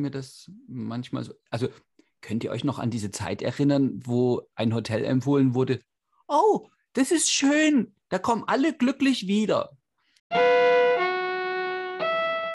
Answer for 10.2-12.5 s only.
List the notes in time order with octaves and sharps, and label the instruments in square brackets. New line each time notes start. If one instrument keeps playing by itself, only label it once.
[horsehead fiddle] B4 F5
F#4
E5